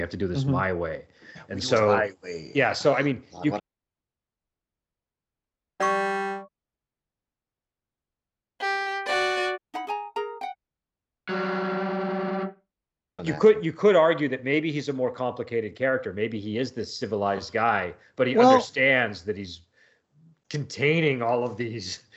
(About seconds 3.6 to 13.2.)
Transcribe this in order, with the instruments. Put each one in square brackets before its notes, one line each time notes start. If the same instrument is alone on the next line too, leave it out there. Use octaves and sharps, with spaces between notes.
[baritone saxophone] G3 [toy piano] D5 C#6
[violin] G4
F#4 D5
[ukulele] D#4 E4 F#5 B5
G#4 G#5 A#5
G#4 A#4 A#5
F#5 G5
[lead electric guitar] F#3 G3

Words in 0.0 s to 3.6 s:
have to do this mm-hmm. my way. And so yeah so i mean you,